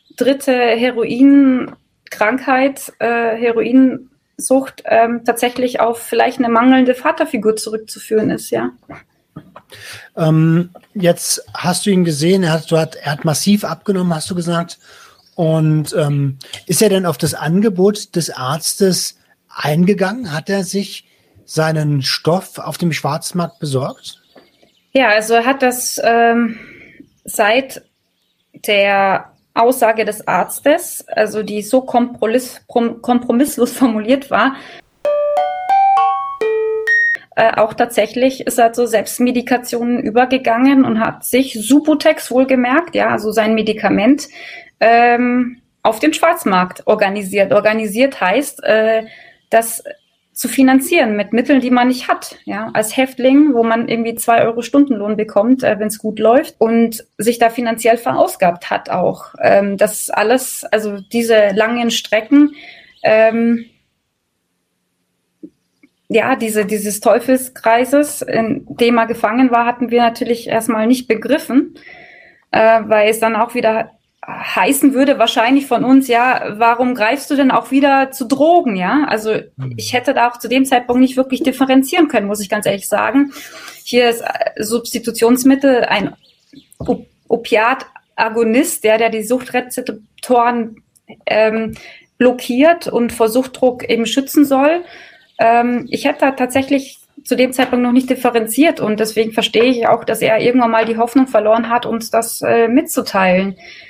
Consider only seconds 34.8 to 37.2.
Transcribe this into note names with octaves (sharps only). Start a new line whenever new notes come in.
D5
F#5
G5
C#6
A4
A#6